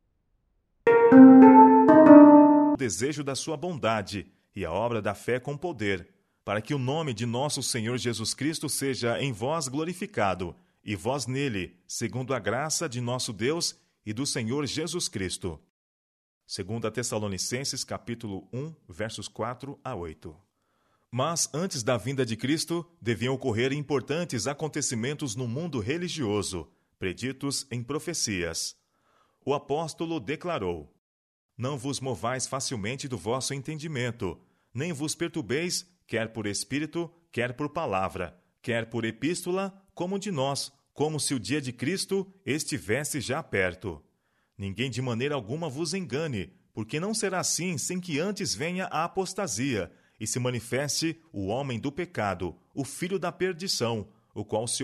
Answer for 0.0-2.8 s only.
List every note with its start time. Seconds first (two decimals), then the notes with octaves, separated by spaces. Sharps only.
0.87 A#4
1.12 C4
1.42 A4
1.88 D#4
2.06 D4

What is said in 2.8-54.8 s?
desejo da sua bondade e a obra da fé com poder, para que o nome de nosso Senhor Jesus Cristo seja em vós glorificado e vós nele, segundo a graça de nosso Deus e do Senhor Jesus Cristo. Segundo a Tessalonicenses capítulo 1, versos 4 a 8. Mas antes da vinda de Cristo, deviam ocorrer importantes acontecimentos no mundo religioso, preditos em profecias. O apóstolo declarou: Não vos movais facilmente do vosso entendimento, nem vos perturbeis, quer por espírito, quer por palavra, quer por epístola, como de nós, como se o dia de Cristo estivesse já perto. Ninguém de maneira alguma vos engane, porque não será assim sem que antes venha a apostasia e se manifeste o homem do pecado, o filho da perdição, o qual se